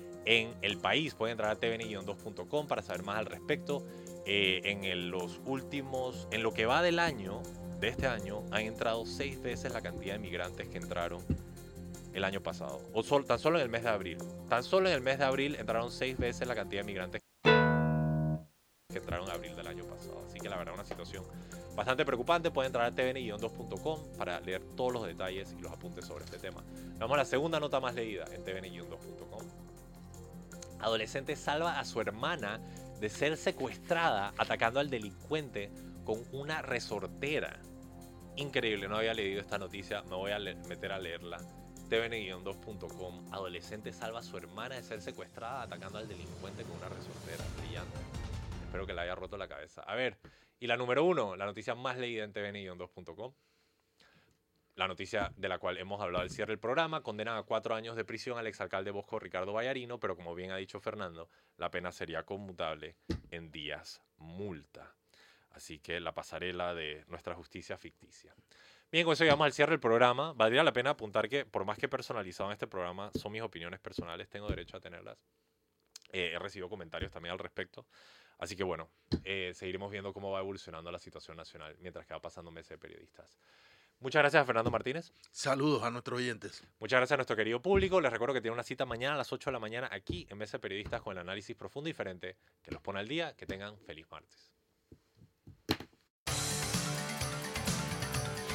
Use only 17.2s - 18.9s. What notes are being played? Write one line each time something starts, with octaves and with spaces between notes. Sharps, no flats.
D#2 A4 B4